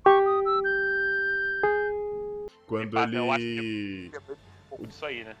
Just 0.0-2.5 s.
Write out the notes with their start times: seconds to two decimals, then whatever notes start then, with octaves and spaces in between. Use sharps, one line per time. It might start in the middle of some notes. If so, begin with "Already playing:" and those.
0.05 G4 C#6
0.26 D#6
0.46 E6
0.64 G6
1.63 G#4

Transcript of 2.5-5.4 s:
Quando ele- eu acho ele. um disso aí, né?